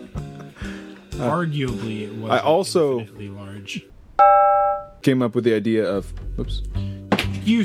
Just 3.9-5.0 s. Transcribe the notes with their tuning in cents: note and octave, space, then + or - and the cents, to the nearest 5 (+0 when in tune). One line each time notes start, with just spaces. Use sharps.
D5 +0 G5 +40 E6 +10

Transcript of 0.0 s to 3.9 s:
arguably it was I also- large.